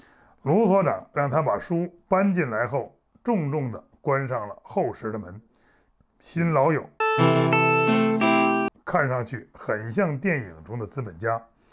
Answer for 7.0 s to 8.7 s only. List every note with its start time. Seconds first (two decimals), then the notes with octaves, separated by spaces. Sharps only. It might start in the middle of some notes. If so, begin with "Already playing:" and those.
Already playing: A4
7.18 C3 E3
7.53 A4
7.87 A3 C4
8.21 C4 E4 G4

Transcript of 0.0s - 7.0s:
卢所长让他把书搬进来后，重重地关上了厚实的门。新老友